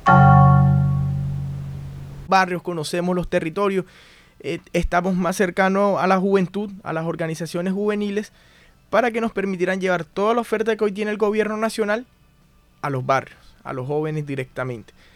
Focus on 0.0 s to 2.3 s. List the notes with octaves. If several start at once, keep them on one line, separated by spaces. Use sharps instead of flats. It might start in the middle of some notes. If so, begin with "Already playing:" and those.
F2 C#3 F#3 G5 C#6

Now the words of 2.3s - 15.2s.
barrios, conocemos los territorios, eh, estamos más cercanos a la juventud, a las organizaciones juveniles, para que nos permitieran llevar toda la oferta que hoy tiene el gobierno nacional a los barrios, a los jóvenes directamente.